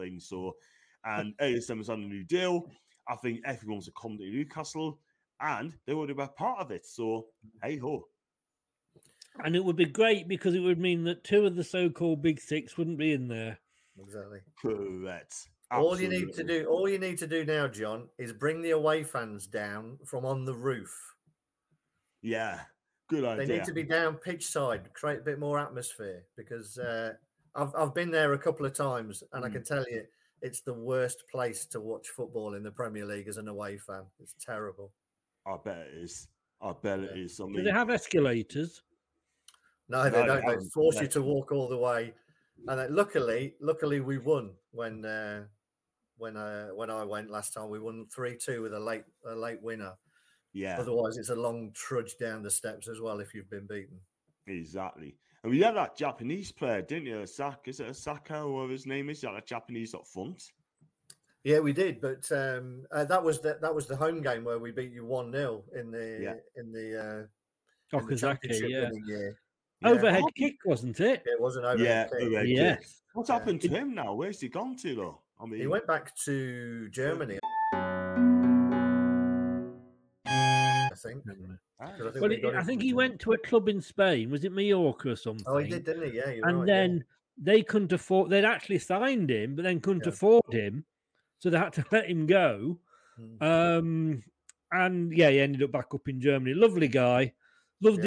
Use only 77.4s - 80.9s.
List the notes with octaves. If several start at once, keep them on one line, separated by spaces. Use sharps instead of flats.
A5
F#2
B3
B2
F#2
C3 G#5 G6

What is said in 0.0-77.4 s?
thing. So, and ASM is on a new deal. I think everyone's a come to Newcastle, and they would have been part of it. So, hey ho. And it would be great because it would mean that two of the so-called big six wouldn't be in there. Exactly. Correct. All you need to do, all you need to do now, John, is bring the away fans down from on the roof. Yeah, good idea. They need to be down pitch side, create a bit more atmosphere because uh, I've I've been there a couple of times and I Mm. can tell you it's the worst place to watch football in the Premier League as an away fan. It's terrible. I bet it is. I bet it is. I Do they have escalators? No, they No, don't. They haven't. force No. you to walk all the way. And then luckily, luckily we won when uh, when uh, when I went last time. We won three two with a late a late winner. yeah, Otherwise, it's a long trudge down the steps as well if you've been beaten. exactly. And we had that Japanese player, didn't you? Saka, is it Osaka or his name is? Yeah, that Japanese up front. Yeah, we did, but um, uh, that was the that was the home game where we beat you one 0 in the Yeah. in the uh, in the championship yeah. winning year. Yeah. Overhead kick, wasn't it? It was an overhead Yeah, kick. overhead Yeah. kick. What's happened to him now? Where's he gone to, though? I mean, He went back to Germany,